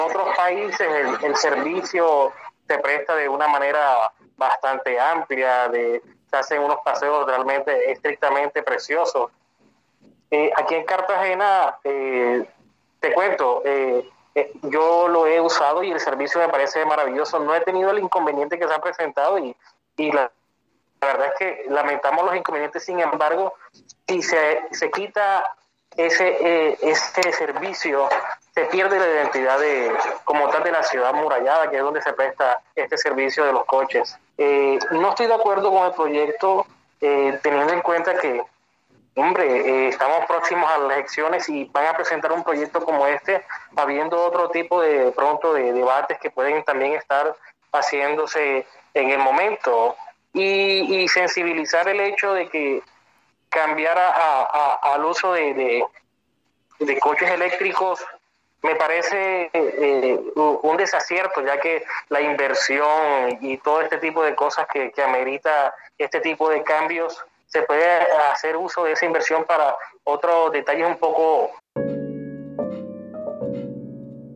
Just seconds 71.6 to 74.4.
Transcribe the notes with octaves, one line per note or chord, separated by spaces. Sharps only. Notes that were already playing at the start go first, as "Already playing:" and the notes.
D2 D3 G3 A#3 C#4 B4 C#5
G#2 E3 G3 A#3 C5 D5
D#5
D5
C#2 B2 G3 A#3 D4 B4 C#5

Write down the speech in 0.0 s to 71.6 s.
otros países el, el servicio se presta de una manera bastante amplia, de, se hacen unos paseos realmente estrictamente preciosos. Eh, aquí en Cartagena, eh, te cuento, eh, yo lo he usado y el servicio me parece maravilloso. No he tenido el inconveniente que se ha presentado y, y la, verdad es que lamentamos los inconvenientes, sin embargo, si se, se quita ese, ese servicio se pierde la identidad de como tal de la ciudad murallada, que es donde se presta este servicio de los coches. Eh, no estoy de acuerdo con el proyecto, eh, teniendo en cuenta que, hombre, eh, estamos próximos a las elecciones y van a presentar un proyecto como este, habiendo otro tipo de pronto de debates que pueden también estar haciéndose en el momento y, sensibilizar el hecho de que cambiar al uso de, de coches eléctricos me parece eh, un desacierto, ya que la inversión y todo este tipo de cosas que, que amerita este tipo de cambios, se puede hacer uso de esa inversión para otros detalles un poco,